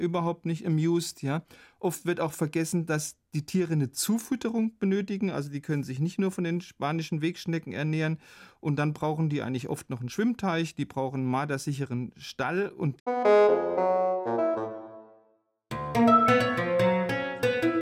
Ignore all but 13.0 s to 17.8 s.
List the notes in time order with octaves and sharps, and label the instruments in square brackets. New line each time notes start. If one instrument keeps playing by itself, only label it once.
[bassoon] B3
G#3
F2
F#3
A#2
E4
A2
[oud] D2
A#3
E5
B3
C#5
F3
F#3
C#4
B3
E4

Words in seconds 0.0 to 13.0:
überhaupt nicht amused, ja. Oft wird auch vergessen, dass die Tiere eine Zufütterung benötigen, also die können sich nicht nur von den spanischen Wegschnecken ernähren und dann brauchen die eigentlich oft noch einen Schwimmteich, die brauchen einen mardersicheren Stall und